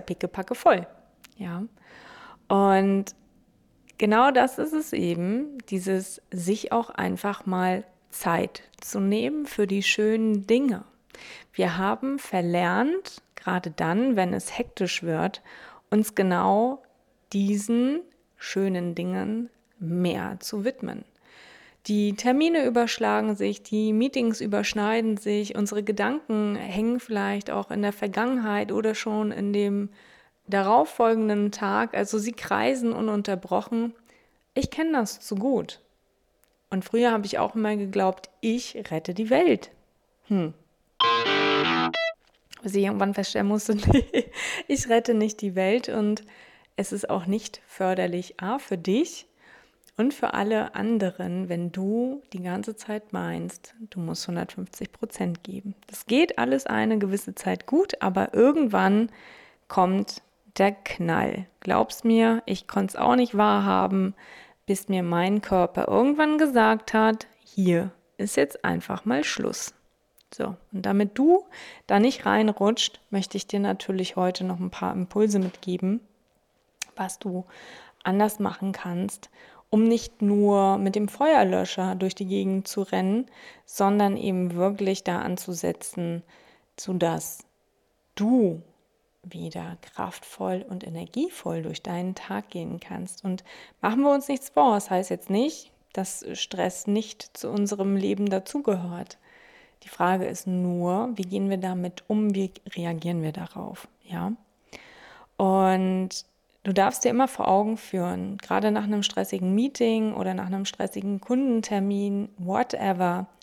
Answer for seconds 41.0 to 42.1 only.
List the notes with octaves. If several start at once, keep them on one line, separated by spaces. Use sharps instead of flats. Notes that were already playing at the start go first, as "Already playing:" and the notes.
A#4 C6
D3 G3
E2
E5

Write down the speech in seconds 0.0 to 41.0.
pickepacke voll. Ja. Und genau das ist es eben, dieses sich auch einfach mal Zeit zu nehmen für die schönen Dinge. Wir haben verlernt, gerade dann, wenn es hektisch wird, uns genau diesen schönen Dingen mehr zu widmen. Die Termine überschlagen sich, die Meetings überschneiden sich, unsere Gedanken hängen vielleicht auch in der Vergangenheit oder schon in dem darauffolgenden Tag, also sie kreisen ununterbrochen. Ich kenne das zu gut. Und früher habe ich auch immer geglaubt, ich rette die Welt. Hm.